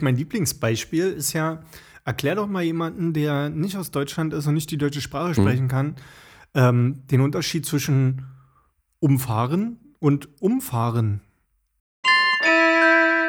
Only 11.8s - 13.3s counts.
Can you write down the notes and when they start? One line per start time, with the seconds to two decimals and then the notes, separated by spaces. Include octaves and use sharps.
12.05 C6 A6 F7
12.43 E4 A6 D#7
12.82 G6